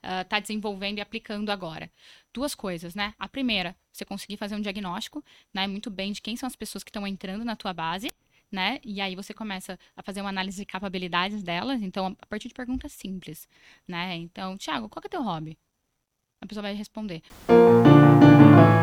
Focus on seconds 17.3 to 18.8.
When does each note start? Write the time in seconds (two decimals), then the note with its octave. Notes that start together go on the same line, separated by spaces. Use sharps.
17.49 F3 A#3
17.67 A#2
17.85 D3 F3 D4
18.03 A#2
18.21 D3 E3 D4
18.39 A2 D3 D4
18.53 F4
18.57 E3 E4